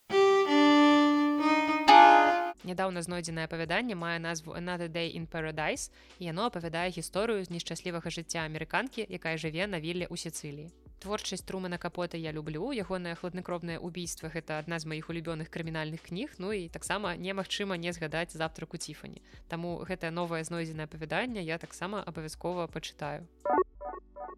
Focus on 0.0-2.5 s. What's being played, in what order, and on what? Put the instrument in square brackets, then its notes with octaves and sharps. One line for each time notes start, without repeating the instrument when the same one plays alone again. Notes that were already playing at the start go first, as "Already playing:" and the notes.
[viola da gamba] G4
D4
D#4
[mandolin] D4 D#4 G#4 [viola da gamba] F4